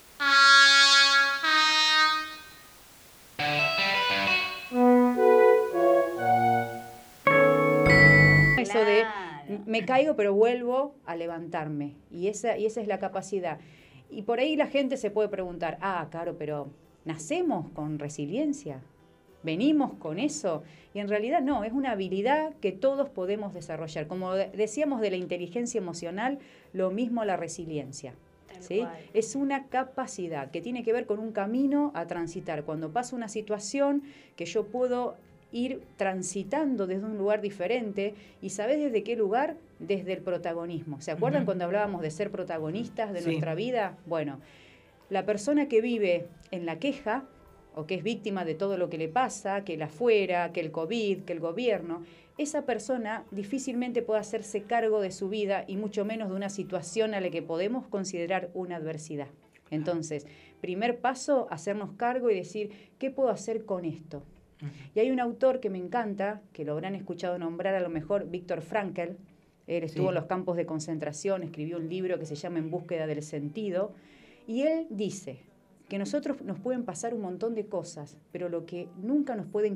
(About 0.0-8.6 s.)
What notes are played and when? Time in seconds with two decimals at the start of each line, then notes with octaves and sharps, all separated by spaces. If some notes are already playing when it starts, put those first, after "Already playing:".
0.22 C#4
1.44 D#4
3.40 D3
3.59 E5
3.78 G3
3.95 B4
4.10 G2
4.28 F#4
4.73 B3
5.17 F#4 A4 B4
5.73 E3 F4 C#5
6.18 A#2 F#5
7.27 D#3 B3 C#4 A4 C#5
7.86 G1 E3 B6 C#7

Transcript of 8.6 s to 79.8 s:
Eso de me caigo pero vuelvo a levantarme. Y esa, y esa es la capacidad. Y por ahí la gente se puede preguntar, ah, claro, pero ¿nacemos con resiliencia? ¿Venimos con eso? Y en realidad no, es una habilidad que todos podemos desarrollar. Como de- decíamos de la inteligencia emocional, lo mismo la resiliencia. Es una capacidad que tiene que ver con un camino a transitar. Cuando pasa una situación que yo puedo ir transitando desde un lugar diferente y ¿sabés desde qué lugar? Desde el protagonismo. ¿Se acuerdan cuando hablábamos de ser protagonistas de Sí. nuestra vida? Bueno, la persona que vive en la queja o que es víctima de todo lo que le pasa, que el afuera, que el COVID, que el gobierno, esa persona difícilmente puede hacerse cargo de su vida y mucho menos de una situación a la que podemos considerar una adversidad. Entonces, primer paso, hacernos cargo y decir, ¿qué puedo hacer con esto? Y hay un autor que me encanta, que lo habrán escuchado nombrar a lo mejor, Víctor Frankl. Él estuvo Sí. en los campos de concentración, escribió un libro que se llama En búsqueda del sentido. Y él dice que nosotros nos pueden pasar un montón de cosas, pero lo que nunca nos pueden